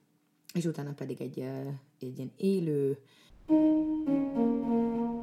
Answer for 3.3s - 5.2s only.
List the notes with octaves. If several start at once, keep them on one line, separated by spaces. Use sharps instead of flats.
D#4
C#4
A#3
A#3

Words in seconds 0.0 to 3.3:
és utána pedig egy, egy ilyen élő